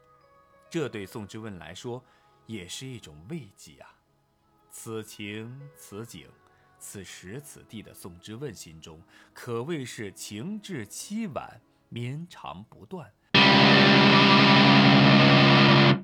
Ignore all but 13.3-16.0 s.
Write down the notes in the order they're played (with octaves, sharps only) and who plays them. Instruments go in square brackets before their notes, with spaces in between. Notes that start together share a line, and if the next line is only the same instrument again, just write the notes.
[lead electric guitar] C#2 G3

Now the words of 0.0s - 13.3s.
这对宋之问来说。也是一种慰藉啊！此情此景，此时此地的宋之问心中可谓是情至凄婉，绵长不断，